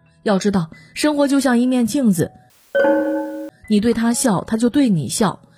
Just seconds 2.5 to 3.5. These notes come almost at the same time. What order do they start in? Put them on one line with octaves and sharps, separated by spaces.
C#5 C5 D#4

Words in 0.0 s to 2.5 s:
要知道，生活就像一面镜子，